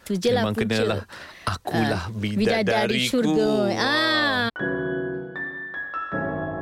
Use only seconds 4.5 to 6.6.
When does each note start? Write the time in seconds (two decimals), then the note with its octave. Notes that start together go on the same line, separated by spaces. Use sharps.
4.56 F#6
4.59 D#2 C#3 F#3 B3 E4 G#6
5.36 A6
5.74 G#6
5.94 E6
6.12 G#1 F#2 D#3 A3 C#4 G#6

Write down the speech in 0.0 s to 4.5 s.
Itu je lah Memang punca kenalah Akulah Ah, bidadariku. bidadari syurga. Ah,